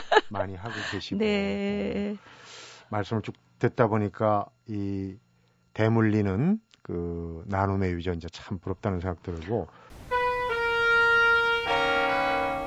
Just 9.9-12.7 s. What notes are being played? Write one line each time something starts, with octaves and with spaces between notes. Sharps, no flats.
B4
A#4
D#3 A#3 C#4 A#4
B4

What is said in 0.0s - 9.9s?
많이 하고 계시고 네. 말씀을 쭉 듣다 보니까 이 대물리는 그 나눔의 유전자 참 부럽다는 생각 들고